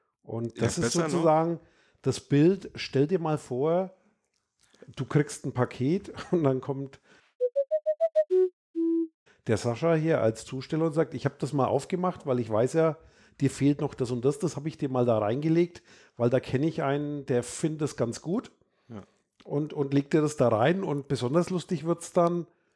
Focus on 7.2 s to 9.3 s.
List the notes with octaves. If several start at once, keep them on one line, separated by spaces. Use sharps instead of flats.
B4
C#5
D#5
D#5
E5
D#5
F#4
E4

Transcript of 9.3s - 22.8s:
der Sascha hier als Zusteller und sagt, ich habe das mal aufgemacht, weil ich weiß ja, dir fehlt noch das und das, das habe ich dir mal da reingelegt, weil da kenne ich einen, der findet es ganz gut. Und, und legt dir das da rein und besonders lustig wird es dann,